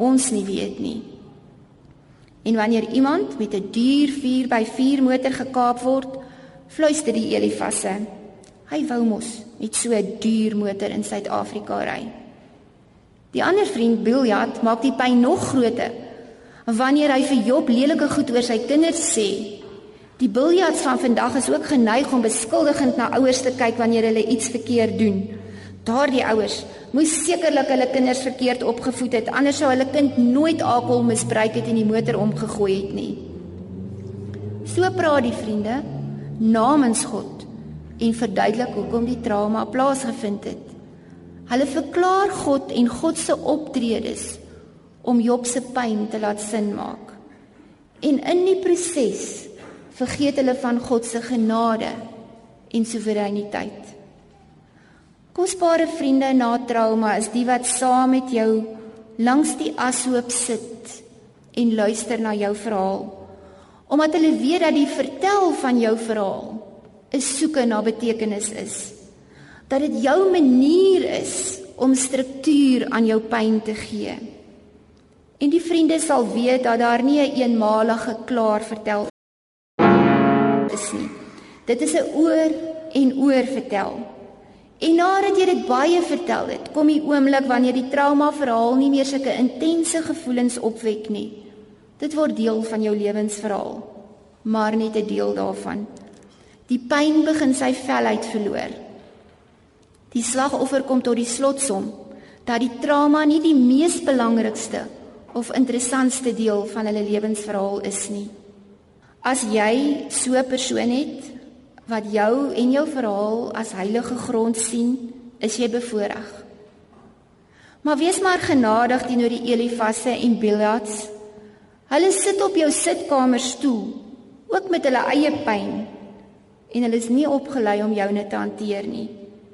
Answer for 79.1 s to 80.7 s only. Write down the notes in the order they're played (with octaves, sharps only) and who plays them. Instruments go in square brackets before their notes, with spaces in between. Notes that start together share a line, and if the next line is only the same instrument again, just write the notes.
[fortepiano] G2 A#2 E3 [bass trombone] C#3 [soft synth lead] A3